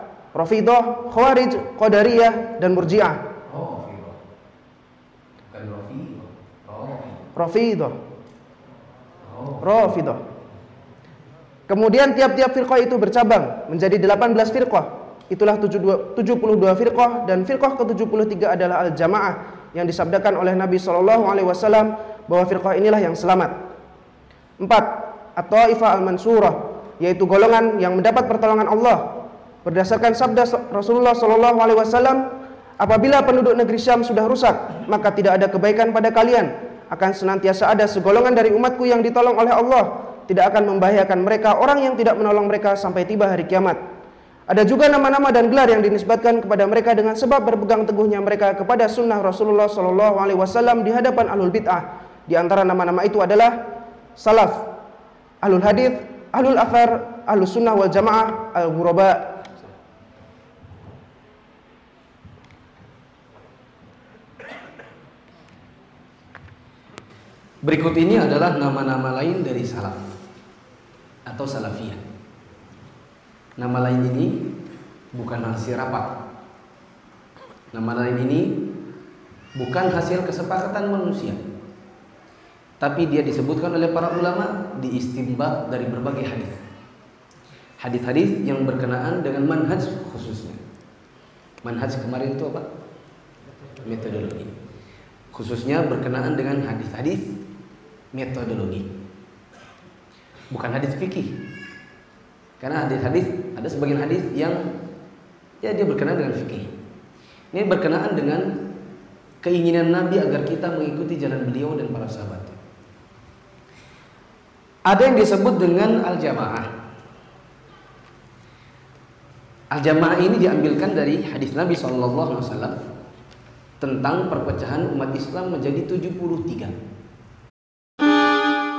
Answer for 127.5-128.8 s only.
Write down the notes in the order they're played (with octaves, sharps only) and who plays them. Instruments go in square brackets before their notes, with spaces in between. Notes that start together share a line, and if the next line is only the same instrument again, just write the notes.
[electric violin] D4 G#4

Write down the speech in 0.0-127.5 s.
Rafidah, Khawarij, Qadariyah, dan Murji'ah. Oh, Bukan Rafidah. Oh. Rafidah. Kemudian tiap-tiap firqah itu bercabang menjadi 18 firqah. Itulah 72 firqah dan firqah ke-73 adalah al-jamaah yang disabdakan oleh Nabi Shallallahu alaihi wasallam bahwa firqah inilah yang selamat. 4. At-Taifah al-Mansurah yaitu golongan yang mendapat pertolongan Allah. Berdasarkan sabda Rasulullah Shallallahu alaihi wasallam, apabila penduduk negeri Syam sudah rusak, maka tidak ada kebaikan pada kalian, akan senantiasa ada segolongan dari umatku yang ditolong oleh Allah tidak akan membahayakan mereka orang yang tidak menolong mereka sampai tiba hari kiamat. Ada juga nama-nama dan gelar yang dinisbatkan kepada mereka dengan sebab berpegang teguhnya mereka kepada sunnah Rasulullah Shallallahu Alaihi Wasallam di hadapan alul bid'ah. Di antara nama-nama itu adalah salaf, alul hadith, alul athar, alul sunnah wal jamaah, al ghuraba. Berikut ini adalah nama-nama lain dari salaf atau salafiyah. Nama lain ini bukan hasil rapat. Nama lain ini bukan hasil kesepakatan manusia. Tapi dia disebutkan oleh para ulama diistimbat dari berbagai hadis. Hadis-hadis yang berkenaan dengan manhaj khususnya. Manhaj kemarin itu apa? Metodologi. Khususnya berkenaan dengan hadis-hadis metodologi. Bukan hadis fikih. Karena hadis-hadis ada sebagian hadis yang ya dia berkenaan dengan fikih. Ini berkenaan dengan keinginan Nabi agar kita mengikuti jalan beliau dan para sahabat. Ada yang disebut dengan al-jamaah. Al-jamaah ini diambilkan dari hadis Nabi SAW tentang perpecahan umat Islam menjadi 73.